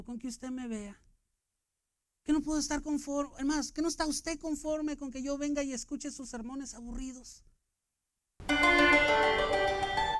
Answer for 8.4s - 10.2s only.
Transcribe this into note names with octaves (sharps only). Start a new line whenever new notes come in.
D4
F4
D4
D4
A3
G4
D5
G4
G4
G4
A5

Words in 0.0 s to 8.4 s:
con que usted me vea. Que no puedo estar conforme, además, que no está usted conforme con que yo venga y escuche sus sermones aburridos.